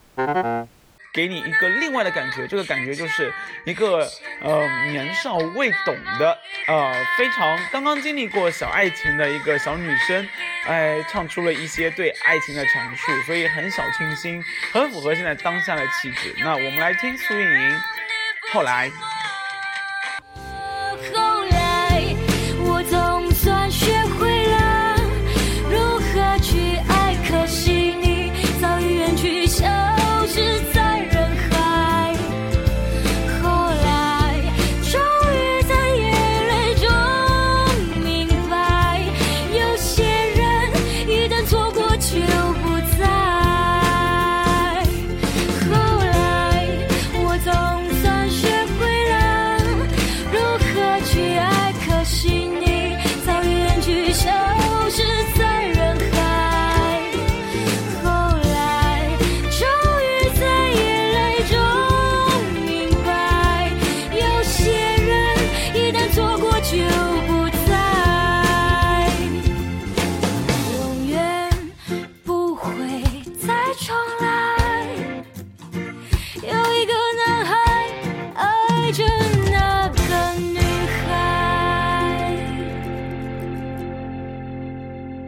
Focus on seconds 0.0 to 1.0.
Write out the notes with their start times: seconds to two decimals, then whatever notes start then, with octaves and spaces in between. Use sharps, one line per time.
0.18 C3
0.26 D3
0.34 F#3
0.43 A#2